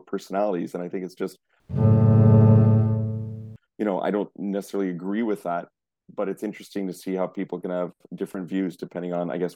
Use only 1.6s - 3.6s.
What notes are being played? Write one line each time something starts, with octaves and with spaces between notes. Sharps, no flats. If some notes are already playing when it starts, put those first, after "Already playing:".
F#1 A2